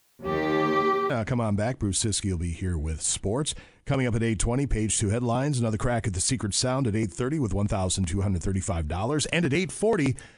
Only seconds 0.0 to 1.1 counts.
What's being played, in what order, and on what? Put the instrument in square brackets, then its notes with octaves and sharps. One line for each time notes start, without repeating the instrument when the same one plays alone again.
[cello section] D#2 D#3 G4